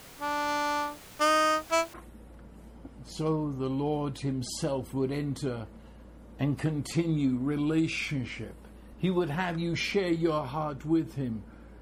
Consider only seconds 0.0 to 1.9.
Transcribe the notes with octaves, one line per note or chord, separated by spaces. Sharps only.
D4
D#4
E4